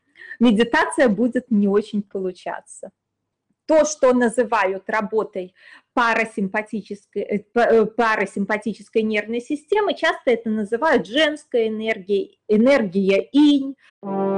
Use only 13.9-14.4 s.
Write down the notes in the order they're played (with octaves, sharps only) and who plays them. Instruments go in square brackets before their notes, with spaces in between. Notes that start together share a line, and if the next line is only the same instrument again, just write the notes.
[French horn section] D2 D3 F3 G3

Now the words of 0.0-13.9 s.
медитация будет не очень получаться. То, что называют работой парасимпатической, э, э, парасимпатической нервной системы, часто это называют женская энергия, энергия инь,